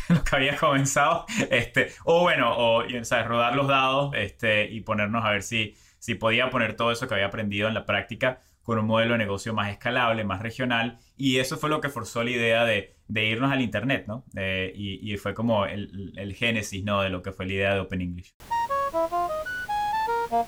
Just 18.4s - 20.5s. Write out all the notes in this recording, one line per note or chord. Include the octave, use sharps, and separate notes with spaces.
A#5
C#5
E4
F4
D#5
F#6
G#5
A5
A#4
A#3